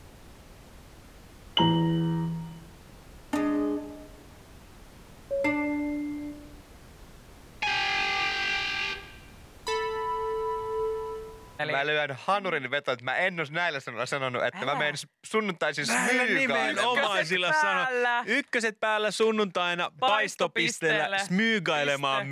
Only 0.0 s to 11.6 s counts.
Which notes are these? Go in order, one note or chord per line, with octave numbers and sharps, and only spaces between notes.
E2 A#5 F#7
G#3 D4 D#5
C#5
D4 C7
G4 G#5
A4 B5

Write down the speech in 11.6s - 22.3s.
Eli Mä lyön hanurin veto, että mä en olisi näillä sanoilla sanonut, että mä Älä. menen sunnuntaisen Näillä smyykailemaan. nimenomaisilla Ykköset sano. päällä. Ykköset päällä sunnuntaina paistopisteellä smyykailemaan Piste.